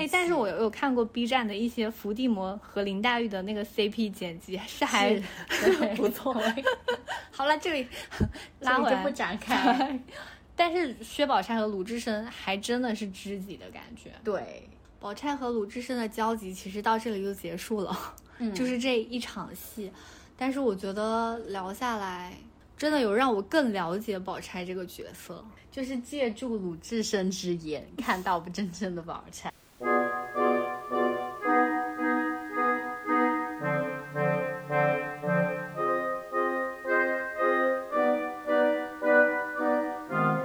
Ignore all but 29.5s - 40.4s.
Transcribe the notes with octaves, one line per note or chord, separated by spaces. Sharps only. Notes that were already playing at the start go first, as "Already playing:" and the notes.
B2 B3 F4 G#4 D5
B2 B3 F4 G#4 D5
B2 B3 F4 G#4 D5
B3 D#4 G#4
B3 D#4 G#4
B3 D#4 G#4
B3 D#4 G#4
D3 F3 C4
D3 F3 C4
D3 F3 C4
D3 F3 C4
C4 F4 G#4 C5 D#5
C4 F4 G#4 C5 D#5
C4 F4 G#4 C5 D#5
C4 F4 G#4 C5 D#5
G3 B3 D#4 B4 D5
G3 B3 D#4 B4 D5
G3 B3 D#4 B4 D5
G3 B3 D#4 B4 D5
C3 D#3 G#3 B3 F4